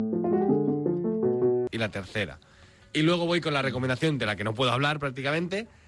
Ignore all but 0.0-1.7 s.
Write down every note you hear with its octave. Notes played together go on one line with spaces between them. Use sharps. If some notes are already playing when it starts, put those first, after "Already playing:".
Already playing: A2
F3
F4
G#3 F#4
G4
D3 G#4
D3
F3
A3
B2
B2